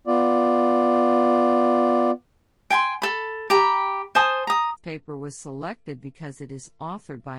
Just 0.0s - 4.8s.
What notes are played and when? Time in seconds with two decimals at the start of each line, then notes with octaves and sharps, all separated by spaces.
0.07 B3 F4 D5
2.70 G5 G#5 B5 C6
3.02 A4 B5
3.50 G4 A#5 B5
4.15 C5 G#5 A5 D#6
4.47 A#5 D#6